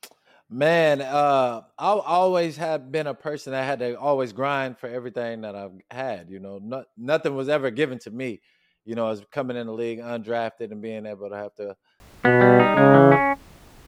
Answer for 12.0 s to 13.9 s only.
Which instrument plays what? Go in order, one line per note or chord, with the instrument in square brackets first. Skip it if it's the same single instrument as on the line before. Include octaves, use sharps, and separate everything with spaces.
[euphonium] B2 [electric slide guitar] B3
[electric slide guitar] G3
D#4
[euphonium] C#3 [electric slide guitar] G#3
[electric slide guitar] E3
C#4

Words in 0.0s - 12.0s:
Man, uh, I always have been a person that had to always grind for everything that I've had. You know, no, nothing was ever given to me. You know, as coming in the league undrafted and being able to have to,